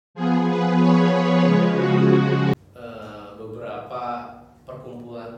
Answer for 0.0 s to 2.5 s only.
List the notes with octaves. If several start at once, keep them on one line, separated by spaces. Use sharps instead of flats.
F3 B3 G#4
B4
C#5
C#3 F3 G#3
F#4